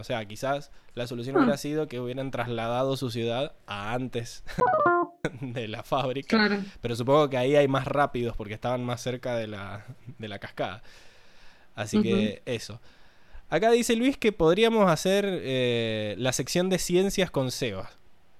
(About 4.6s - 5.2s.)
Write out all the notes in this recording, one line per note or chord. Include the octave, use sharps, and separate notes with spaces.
B4
F#5
D#5
D5
F4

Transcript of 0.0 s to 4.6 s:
O sea, quizás la solución Ah. hubiera sido que hubieran trasladado su ciudad a antes